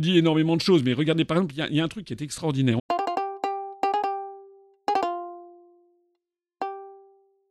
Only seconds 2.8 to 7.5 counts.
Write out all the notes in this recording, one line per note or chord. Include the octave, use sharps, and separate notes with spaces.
F4
G4
F4
G4
G4
G4
G#4
G4
G#4
G4
F4
G4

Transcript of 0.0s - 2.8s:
dit énormément de choses. Mais regardez, par exemple, il y, a un truc qui est extraordinaire.